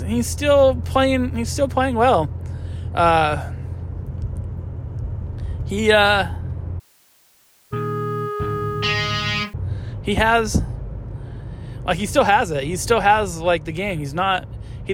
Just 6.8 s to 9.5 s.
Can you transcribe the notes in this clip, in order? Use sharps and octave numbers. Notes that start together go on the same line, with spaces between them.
A#2 D#3 G#4
D1 G#2 D#3
G#3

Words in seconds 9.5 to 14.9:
he has like he still has it. He still has like the game. He's not. He